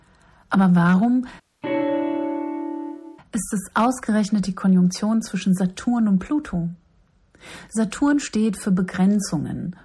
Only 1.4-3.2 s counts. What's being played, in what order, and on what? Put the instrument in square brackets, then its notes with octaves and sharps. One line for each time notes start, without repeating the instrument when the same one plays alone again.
[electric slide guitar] D4 E4 F#4 A4 C#5